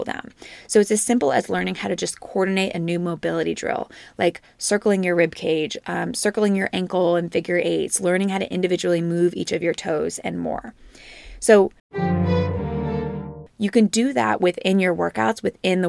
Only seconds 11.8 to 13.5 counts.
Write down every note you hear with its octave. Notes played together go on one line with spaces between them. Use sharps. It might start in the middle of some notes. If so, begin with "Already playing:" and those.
F#2 D3 F3 G4
B4
D#2 D3 G3 A#3
A4